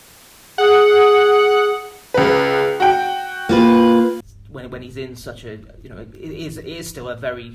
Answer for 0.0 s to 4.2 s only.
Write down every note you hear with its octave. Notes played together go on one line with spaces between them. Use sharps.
G#4 F#5
C#2 B4
F#4 G5
A#3 F4 B4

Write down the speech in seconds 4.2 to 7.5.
when when he's in such a you know it is it is still a very